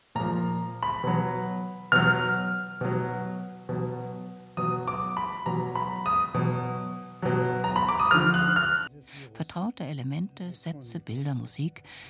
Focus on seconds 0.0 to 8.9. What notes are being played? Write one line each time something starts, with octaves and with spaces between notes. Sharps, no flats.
A#2 F3 A#5
B5
B2 F#3
B2 F#3 F6
B2 F#3
B2 F#3
B2 F#3 D#6
D6
B5
B2 F#3 A#5
B5
D#6
B2 F#3
B2 F#3
A#5
B5
D6
D#6
D3 F3 F6
F#6
F6